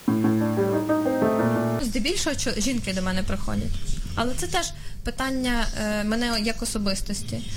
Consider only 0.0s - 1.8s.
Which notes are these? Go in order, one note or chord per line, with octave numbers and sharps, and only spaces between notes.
A2
A2
D4
G3
D#4
D#4
C4
A3
A#2
A#2